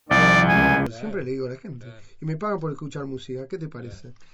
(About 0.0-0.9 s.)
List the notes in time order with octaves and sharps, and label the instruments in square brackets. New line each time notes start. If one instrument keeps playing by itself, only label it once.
[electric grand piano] C2 [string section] D#3 F3 [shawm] D5
[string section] C#2 [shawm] G#5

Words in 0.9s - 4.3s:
claro, siempre le digo a la gente. Claro. Y me pagan por escuchar música, ¿qué te parece?